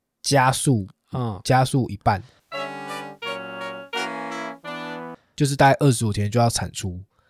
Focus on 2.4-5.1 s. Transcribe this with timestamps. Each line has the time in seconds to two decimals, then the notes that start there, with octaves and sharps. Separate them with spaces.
2.52 D3 G3 C#4 C#5 E5
2.88 B4 D5
3.23 A#2 F#3 C#4 A#4 C#5
3.59 A#4 C#5
3.94 E3 A#3 C#4 F#4 A#4
4.30 E4
4.64 E3 B3 D4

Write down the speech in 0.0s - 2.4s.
加速，嗯，加速一半，